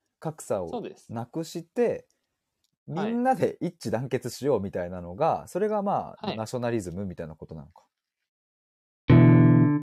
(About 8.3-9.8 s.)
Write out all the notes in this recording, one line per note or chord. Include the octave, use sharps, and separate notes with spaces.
B2 D3 E3